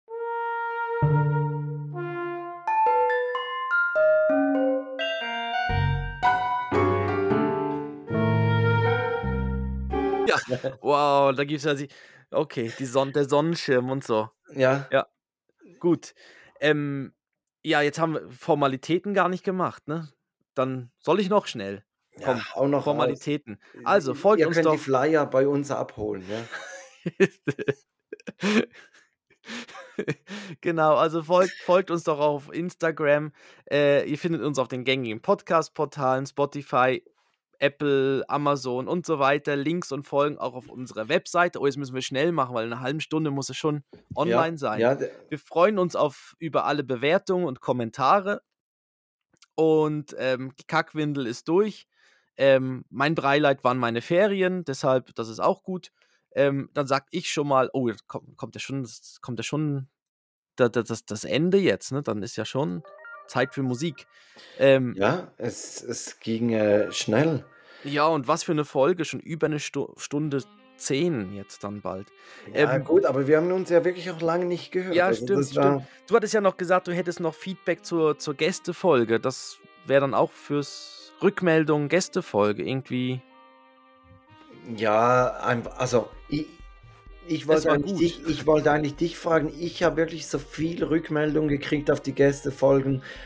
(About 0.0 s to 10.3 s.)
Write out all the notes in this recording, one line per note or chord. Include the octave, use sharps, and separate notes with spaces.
A#4
D3
F4
A5
B4
A6
C6
F6
D#5
C#4
C5
E5 G6 F7
A#3 G6
F#5
F#1 A#4
F#5 B5 F#6
G2 F#3 G#4 C#6
G4 F5
D3 A3 G4 G#4
A2 D#3 A3 A#4
B4 F#5 G5
C2
C#4 G4